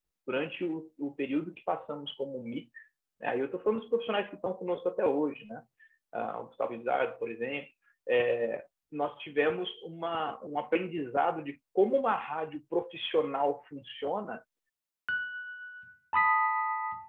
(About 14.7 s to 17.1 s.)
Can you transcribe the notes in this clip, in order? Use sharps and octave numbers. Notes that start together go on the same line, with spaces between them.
F#6
A5 B5 D#6 B6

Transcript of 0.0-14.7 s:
durante o, o período que passamos como mix, né? aí eu estou falando dos profissionais que estão conosco até hoje, né? Ah, o Gustavo Izardo, por exemplo, é, nós tivemos uma, um aprendizado de como uma rádio profissional funciona,